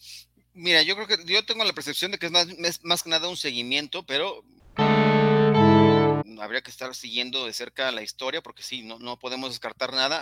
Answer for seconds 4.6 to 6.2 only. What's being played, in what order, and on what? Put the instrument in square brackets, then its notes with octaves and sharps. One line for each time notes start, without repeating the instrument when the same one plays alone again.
[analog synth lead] D3 [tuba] G#3 [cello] A3 [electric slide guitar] A4 D#5
[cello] G#2 E4 [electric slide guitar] A4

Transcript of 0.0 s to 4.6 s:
Mira, yo creo que yo tengo la percepción de que es más, más que nada un seguimiento, pero